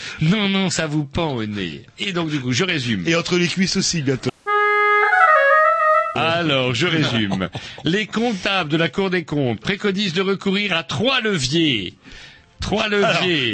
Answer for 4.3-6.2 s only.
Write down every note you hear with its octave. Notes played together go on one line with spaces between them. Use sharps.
G#4
G#5
F#5
E5
D#5
C#5
D#5
E5
D#5
E5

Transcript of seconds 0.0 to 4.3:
non, non, ça vous pend au nez. Et donc du coup, je résume. Et entre les cuisses aussi, bientôt.